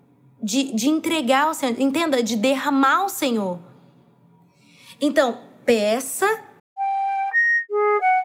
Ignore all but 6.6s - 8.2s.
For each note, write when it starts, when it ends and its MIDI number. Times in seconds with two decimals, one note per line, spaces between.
6.78 7.33 79
7.33 7.57 94
7.70 7.97 68
8.01 8.19 78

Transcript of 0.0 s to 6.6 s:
de, de entregar ao Senhor, entenda? De derramar ao Senhor. Então, peça